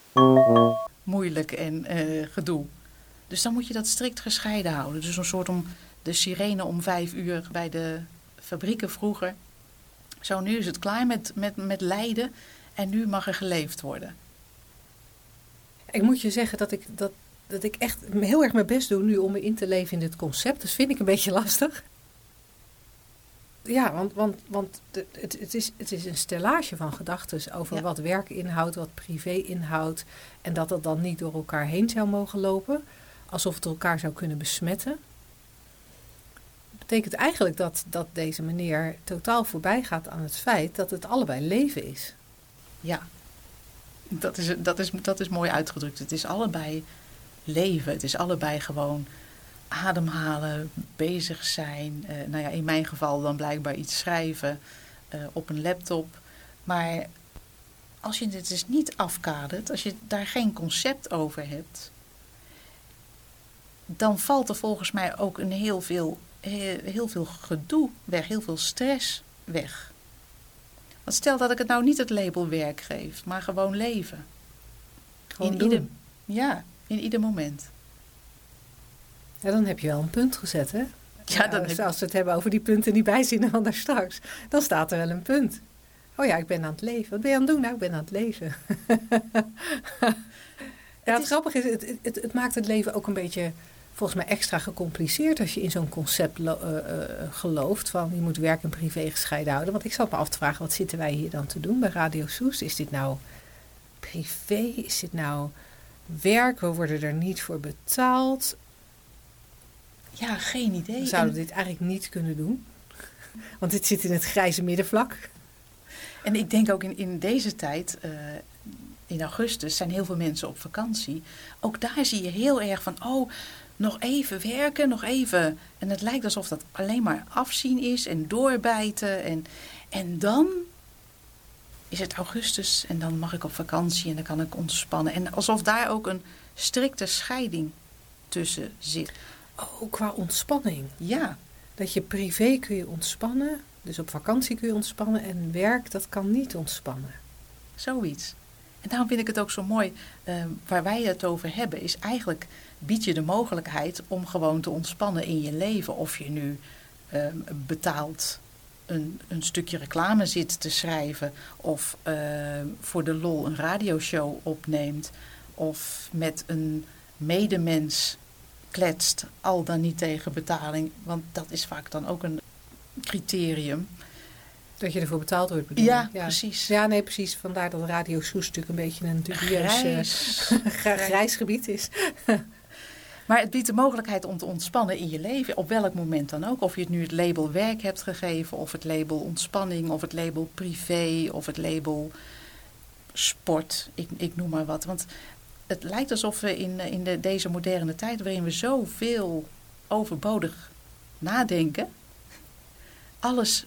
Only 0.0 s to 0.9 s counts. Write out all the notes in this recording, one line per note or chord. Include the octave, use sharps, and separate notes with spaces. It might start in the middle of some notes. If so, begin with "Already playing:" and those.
C3 C#6
E5
A#2
C#6